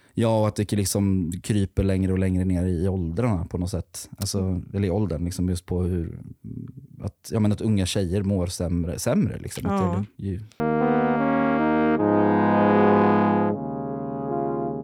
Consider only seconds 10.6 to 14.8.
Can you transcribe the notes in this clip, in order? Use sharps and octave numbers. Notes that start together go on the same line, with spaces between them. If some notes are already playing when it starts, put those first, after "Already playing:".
Already playing: D#2 D#3 A#3
B3
C#4
D#4
G#2 F3 G#3 B3 D#4
F#4
G#4
D#2 C#3 G#3
G#4
F4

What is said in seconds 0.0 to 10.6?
Ja, och att det liksom kryper längre och längre ner i åldrarna på något sätt. Alltså, eller i åldern, liksom just på hur... Att, ja, men att unga tjejer mår sämre. sämre liksom. Ja. det, ju,